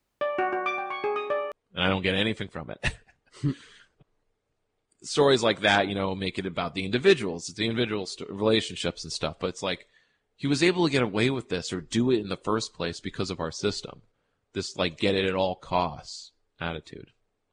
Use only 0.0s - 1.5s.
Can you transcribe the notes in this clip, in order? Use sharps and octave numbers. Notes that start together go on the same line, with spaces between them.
D5
F#4
F#4
D6
G5
C#6
G#4
D#6
D5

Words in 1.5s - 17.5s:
and I don't get anything from it. stories like that, you know, make it about the individuals, the individual st- relationships and stuff. But it's like he was able to get away with this or do it in the first place because of our system. This like get it at all costs attitude.